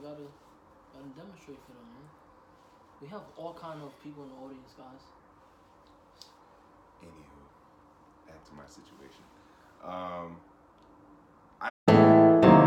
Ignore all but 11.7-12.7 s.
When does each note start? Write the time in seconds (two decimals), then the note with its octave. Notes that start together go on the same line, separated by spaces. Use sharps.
11.88 A2 E3 G#3 B3
12.43 C3 D#3 F#3 A#3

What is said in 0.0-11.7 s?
gotta, gotta demonstrate for them, man. We have all kind of people in the audience, guys. Anywho, back to my situation. Um, I